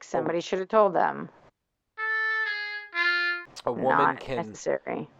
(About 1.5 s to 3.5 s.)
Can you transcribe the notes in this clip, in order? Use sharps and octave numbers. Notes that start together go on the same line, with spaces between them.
A4
G#4
F4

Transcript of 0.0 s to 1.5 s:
Somebody should have told them.